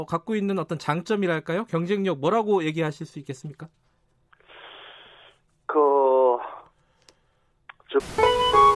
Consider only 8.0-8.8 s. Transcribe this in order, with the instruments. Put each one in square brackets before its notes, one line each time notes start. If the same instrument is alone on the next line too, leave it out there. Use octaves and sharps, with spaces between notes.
[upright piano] A4
[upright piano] B4 [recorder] B5
[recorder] B5
[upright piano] G#4 [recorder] C#6